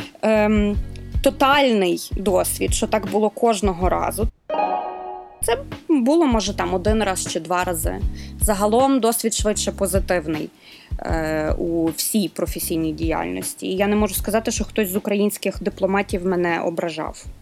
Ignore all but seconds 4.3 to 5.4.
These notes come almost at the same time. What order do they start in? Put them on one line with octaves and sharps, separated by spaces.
D#5 A#5 G#5 F#5 F#4